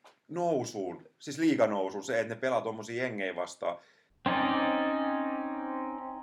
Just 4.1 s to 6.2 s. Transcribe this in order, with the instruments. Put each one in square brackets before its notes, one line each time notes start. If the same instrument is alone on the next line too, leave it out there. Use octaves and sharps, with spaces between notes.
[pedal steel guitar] C4 C#4 D#4 D5